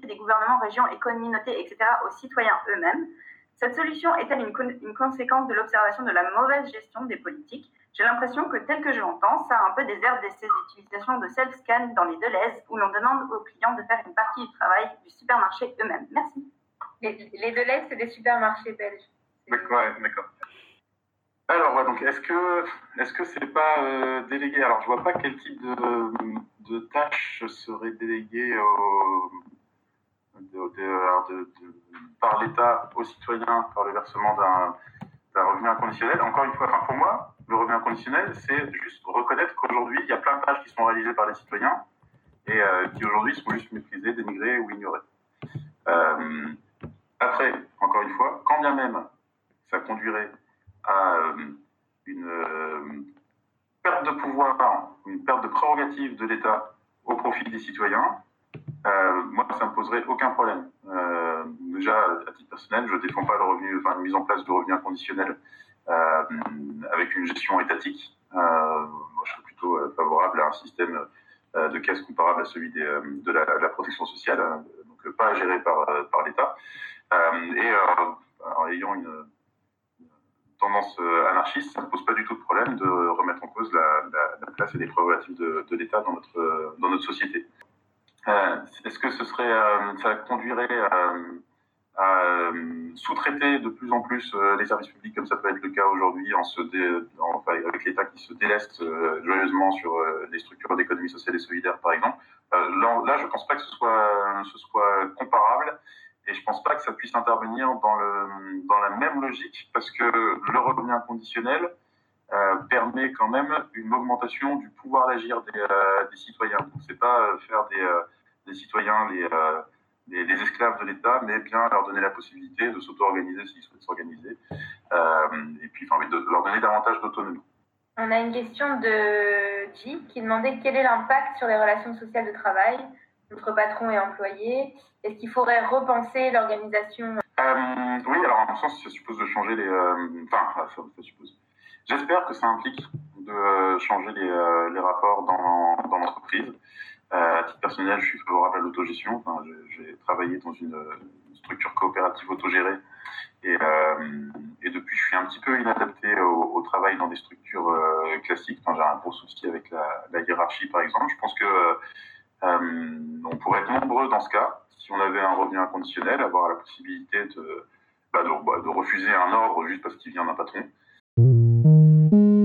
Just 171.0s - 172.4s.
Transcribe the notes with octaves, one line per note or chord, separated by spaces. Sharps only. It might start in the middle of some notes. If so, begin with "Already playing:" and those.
A#2
C3
A#2
D#3
G#3